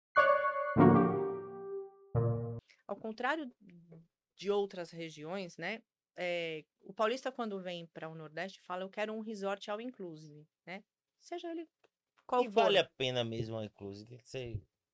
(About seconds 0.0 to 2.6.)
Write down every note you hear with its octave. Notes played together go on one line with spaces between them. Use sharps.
C#5 D5 C#6 F#6 C7
A2 D3 F3 A#3 F#4
G4
A#2